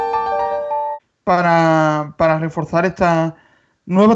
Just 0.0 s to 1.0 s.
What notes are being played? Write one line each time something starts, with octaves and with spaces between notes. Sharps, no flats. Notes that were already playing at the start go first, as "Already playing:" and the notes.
Already playing: A#4 G5 A5 D6
A5 D6
G5
D5
A#5
D5
A5